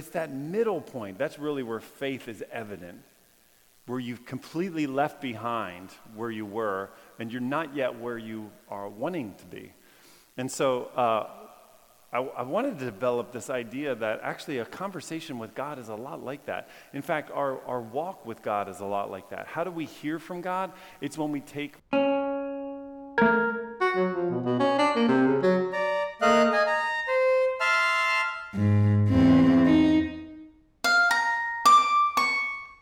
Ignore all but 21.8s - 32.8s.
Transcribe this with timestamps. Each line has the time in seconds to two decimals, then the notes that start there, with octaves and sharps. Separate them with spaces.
21.93 C#4
23.18 A3 A#4 G#6
23.81 F#4
23.96 F#3
24.12 F3
24.30 B2
24.45 B2
24.60 C#4
24.79 D4
24.96 A#3
25.08 C3
25.27 C#3
25.42 F#3
25.73 D5 A#5
26.22 A3 A#3 D#5 F5 F#6
26.53 D#5 G#5
26.67 A#5
27.08 C5
27.60 E5 A5 C6 F6
28.55 G#2
29.09 E2 C4
29.66 D#4
30.84 F5
31.11 A#5
31.65 D6
32.17 C#6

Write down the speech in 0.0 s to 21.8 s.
it's that middle point, that's really where faith is evident, where you've completely left behind where you were, and you're not yet where you are wanting to be. And so, uh, I, I, wanted to develop this idea that actually a conversation with God is a lot like that. In fact, our, our walk with God is a lot like that. How do we hear from God? It's when we take